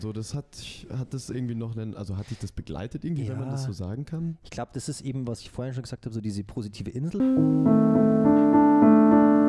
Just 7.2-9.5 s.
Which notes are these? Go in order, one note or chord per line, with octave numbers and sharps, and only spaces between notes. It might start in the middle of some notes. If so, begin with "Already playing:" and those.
Already playing: C4
D#3
A3
A3
D4
D4
A3
D4